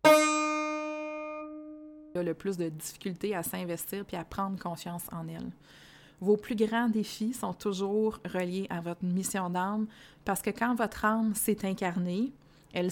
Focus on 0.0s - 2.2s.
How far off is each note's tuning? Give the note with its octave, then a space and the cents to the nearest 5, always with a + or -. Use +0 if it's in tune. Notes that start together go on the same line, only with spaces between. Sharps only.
D#4 -35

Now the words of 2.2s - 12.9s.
a le plus de difficultés à s'investir puis à prendre confiance en elle. Vos plus grands défis sont toujours reliés à votre mission d'âme parce que quand votre âme s'est incarnée, elle